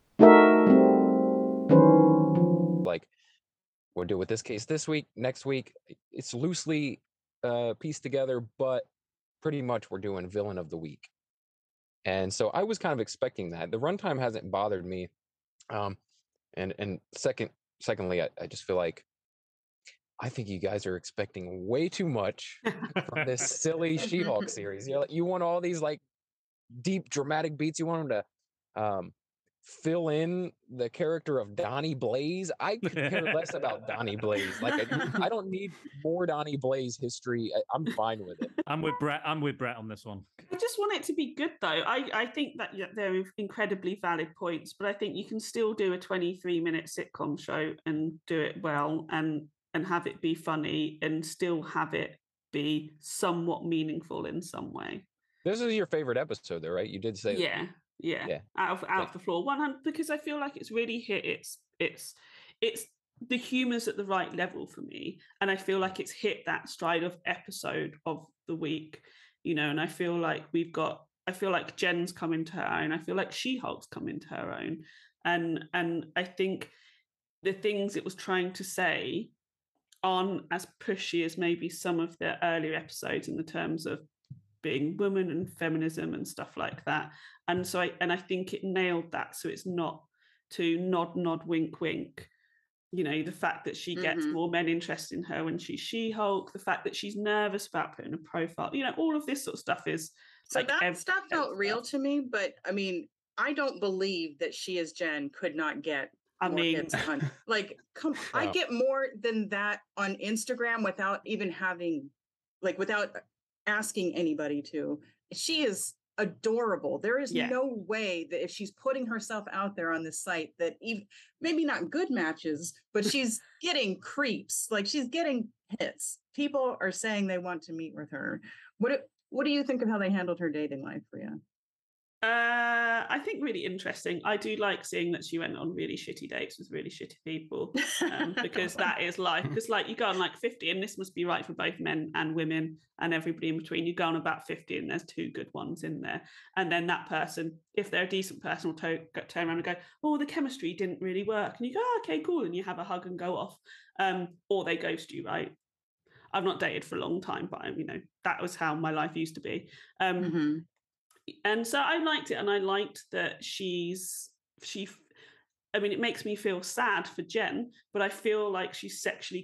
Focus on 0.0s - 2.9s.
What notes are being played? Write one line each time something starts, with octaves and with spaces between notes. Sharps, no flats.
A3 D#4 F#4 A4 A#4 E5
G3 C4
D#3 E3 F#3 C#4 B4 C5
F3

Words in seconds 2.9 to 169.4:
like we'll deal with this case this week next week it's loosely uh, pieced together, but pretty much we're doing villain of the week. And so I was kind of expecting that. The runtime hasn't bothered me. Um, and and second, secondly, I, I just feel like I think you guys are expecting way too much from this silly She-Hulk series. You know, you want all these like deep dramatic beats. You want them to um, fill in the character of Donny Blaze, I could care less about Donny Blaze. Like I, I, don't need more Donny Blaze history. I, am fine with it. I'm with Brett. I'm with Brett on this one. I just want it to be good, though. I I think that they're incredibly valid points, but I think you can still do a 23 minute sitcom show and do it well and and have it be funny and still have it be somewhat meaningful in some way. This is your favorite episode, though, right? You did say, yeah, yeah, yeah. out of out yeah. of the floor, one hundred because I feel like it's really hit its it's it's the humor's at the right level for me, and I feel like it's hit that stride of episode of the week, you know, and I feel like we've got. I feel like Jen's come into her own. I feel like She Hulk's come into her own, and and I think the things it was trying to say aren't as pushy as maybe some of the earlier episodes in the terms of being woman and feminism and stuff like that. And so I and I think it nailed that. So it's not to nod, nod, wink, wink. You know, the fact that she gets mm-hmm. more men interested in her when she's She-Hulk, the fact that she's nervous about putting a profile, you know, all of this sort of stuff is so like that stuff felt real to me, but I mean, I don't believe that she as Jen could not get I mean, like, come, I get more than that on Instagram without even having, like, without asking anybody to. She is adorable. There is yeah. no way that if she's putting herself out there on this site that even maybe not good matches, but she's getting creeps. Like she's getting hits. People are saying they want to meet with her. What what do you think of how they handled her dating life, Ria? Uh, I think really interesting. I do like seeing that she went on really shitty dates with really shitty people um, because that is life. Because like you go on like fifty, and this must be right for both men and women and everybody in between. You go on about fifty, and there's two good ones in there, and then that person, if they're a decent person, will to- turn around and go, "Oh, the chemistry didn't really work," and you go, oh, "Okay, cool," and you have a hug and go off, um, or they ghost you, right? I've not dated for a long time, but you know that was how my life used to be. Um, mm-hmm and so I liked it, and I liked that she's she. I mean, it makes me feel sad for Jen, but I feel like she's sexually